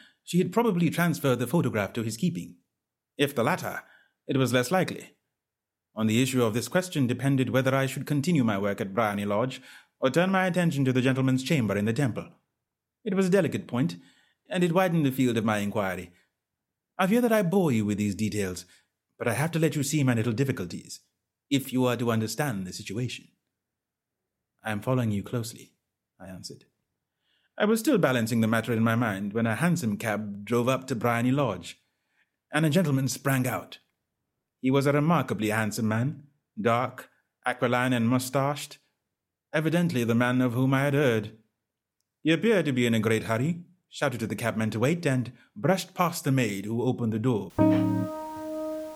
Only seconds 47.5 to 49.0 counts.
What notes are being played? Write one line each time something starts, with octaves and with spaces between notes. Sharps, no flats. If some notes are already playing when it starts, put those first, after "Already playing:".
A2 F#3 C#4 D#4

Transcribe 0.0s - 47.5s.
she had probably transferred the photograph to his keeping. If the latter, it was less likely. On the issue of this question depended whether I should continue my work at Briony Lodge or turn my attention to the gentleman's chamber in the temple. It was a delicate point, and it widened the field of my inquiry. I fear that I bore you with these details, but I have to let you see my little difficulties, if you are to understand the situation. I am following you closely, I answered. I was still balancing the matter in my mind when a hansom cab drove up to Briony Lodge, and a gentleman sprang out. He was a remarkably handsome man, dark, aquiline, and moustached, evidently the man of whom I had heard. He appeared to be in a great hurry, shouted to the cabman to wait, and brushed past the maid who opened the door